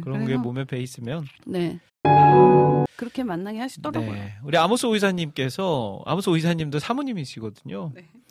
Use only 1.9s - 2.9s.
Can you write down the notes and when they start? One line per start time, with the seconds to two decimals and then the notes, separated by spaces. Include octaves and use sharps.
2.05 D3 G#5
2.29 F#3 B3
2.53 D3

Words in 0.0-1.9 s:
그런 게 몸에 배 있으면. 네.